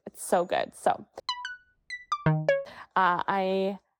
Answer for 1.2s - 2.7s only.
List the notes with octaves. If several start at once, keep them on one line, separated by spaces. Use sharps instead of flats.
B5
F#6
B6
D6
D#3
C#5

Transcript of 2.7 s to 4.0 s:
uh, I